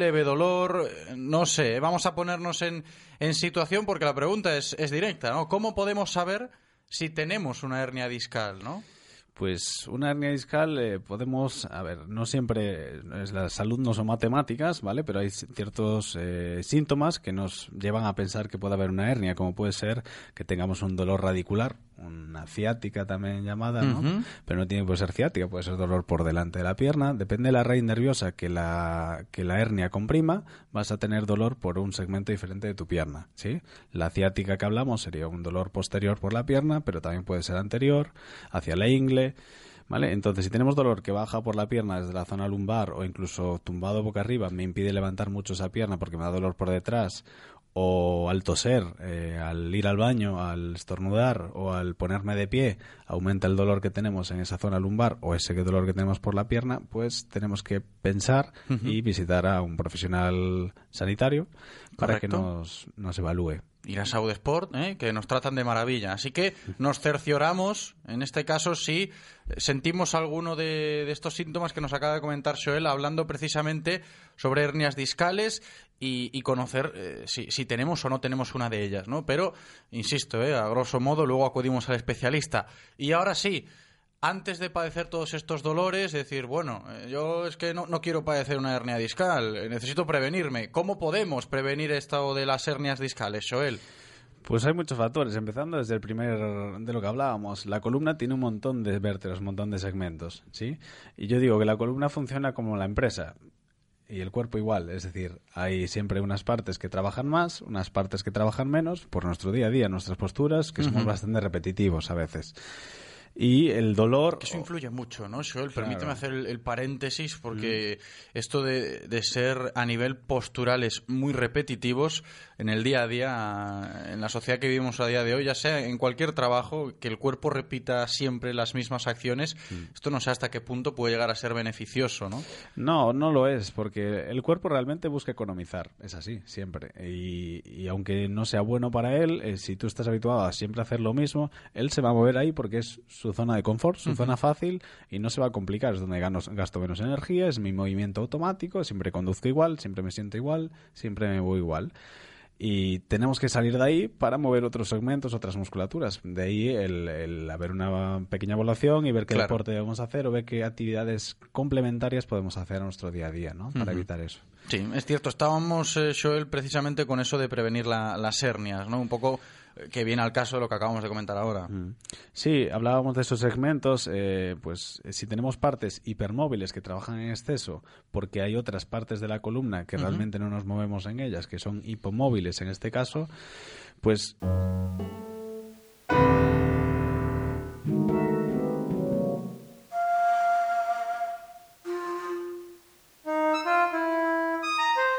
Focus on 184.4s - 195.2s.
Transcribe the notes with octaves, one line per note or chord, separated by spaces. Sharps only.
F#2
A3
D#1 F2 D3 D4 B4 F#5
D3 D#3 G#3 A3 D#4 F#4
F#4 A4 A#4 E5
B3 C4 G4
C3 E3 F#3 G3
A#3
F5
F4
D#4
E6
F4
E4
D#6
A#5
C5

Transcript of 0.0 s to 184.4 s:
leve dolor, eh, no sé, vamos a ponernos en, en situación porque la pregunta es, es directa, ¿no? ¿Cómo podemos saber si tenemos una hernia discal, no? Pues una hernia discal eh, podemos, a ver, no siempre la salud no son matemáticas, ¿vale? Pero hay ciertos eh, síntomas que nos llevan a pensar que puede haber una hernia, como puede ser que tengamos un dolor radicular una ciática también llamada, ¿no? Pero no tiene por ser ciática, puede ser dolor por delante de la pierna. Depende de la raíz nerviosa que la, que la hernia comprima, vas a tener dolor por un segmento diferente de tu pierna, ¿sí? La ciática que hablamos sería un dolor posterior por la pierna, pero también puede ser anterior, hacia la ingle, ¿Vale? Entonces, si tenemos dolor que baja por la pierna desde la zona lumbar o incluso tumbado boca arriba, me impide levantar mucho esa pierna porque me da dolor por detrás, o al toser, eh, al ir al baño, al estornudar o al ponerme de pie, aumenta el dolor que tenemos en esa zona lumbar o ese dolor que tenemos por la pierna, pues tenemos que pensar y visitar a un profesional sanitario para que nos, nos evalúe. Ir a Saud Sport, ¿eh? que nos tratan de maravilla. Así que nos cercioramos, en este caso, si sentimos alguno de, de estos síntomas que nos acaba de comentar Joel, hablando precisamente sobre hernias discales y, y conocer eh, si, si tenemos o no tenemos una de ellas, ¿no? Pero, insisto, ¿eh? a grosso modo, luego acudimos al especialista. Y ahora sí, antes de padecer todos estos dolores, decir, bueno, eh, yo es que no, no quiero padecer una hernia discal, eh, necesito prevenirme. ¿Cómo podemos prevenir esto de las hernias discales, Joel? Pues hay muchos factores, empezando desde el primer de lo que hablábamos. La columna tiene un montón de vértebras, un montón de segmentos, ¿sí? Y yo digo que la columna funciona como la empresa y el cuerpo igual, es decir, hay siempre unas partes que trabajan más, unas partes que trabajan menos por nuestro día a día, nuestras posturas, que somos bastante repetitivos a veces. Y el dolor Eso influye mucho, ¿no, Joel? Claro. Permíteme hacer el, el paréntesis porque esto de, de ser a nivel posturales muy repetitivos en el día a día, en la sociedad que vivimos a día de hoy, ya sea en cualquier trabajo, que el cuerpo repita siempre las mismas acciones, esto no sé hasta qué punto puede llegar a ser beneficioso, ¿no? No, no lo es, porque el cuerpo realmente busca economizar, es así, siempre. Y, y aunque no sea bueno para él, eh, si tú estás habituado a siempre hacer lo mismo, él se va a mover ahí porque es su zona de confort, su zona fácil y no se va a complicar, es donde gano, gasto menos energía, es mi movimiento automático, siempre conduzco igual, siempre me siento igual, siempre me voy igual. Y tenemos que salir de ahí para mover otros segmentos, otras musculaturas. De ahí el, el haber una pequeña evaluación y ver qué Claro. deporte debemos hacer o ver qué actividades complementarias podemos hacer a nuestro día a día, ¿no? Para evitar eso. Sí, es cierto. Estábamos, eh, Joel, precisamente con eso de prevenir la- las hernias, ¿no? Un poco que viene al caso de lo que acabamos de comentar ahora. Sí, hablábamos de esos segmentos, eh, pues eh, si tenemos partes hipermóviles que trabajan en exceso, porque hay otras partes de la columna que realmente no nos movemos en ellas, que son hipomóviles en este caso, pues